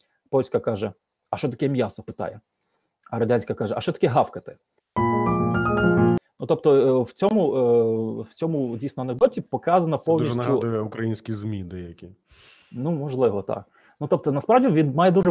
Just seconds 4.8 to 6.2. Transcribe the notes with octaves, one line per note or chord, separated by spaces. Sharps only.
A#2 B5
G#3
F3 D6
A#2
A#2 F6
G#3 D#6
F6
F3
A#2